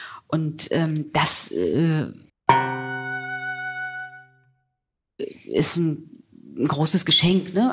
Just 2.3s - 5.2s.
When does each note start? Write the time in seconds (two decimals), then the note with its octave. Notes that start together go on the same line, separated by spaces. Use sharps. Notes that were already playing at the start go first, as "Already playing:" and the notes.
2.49 C3 F#5 A#5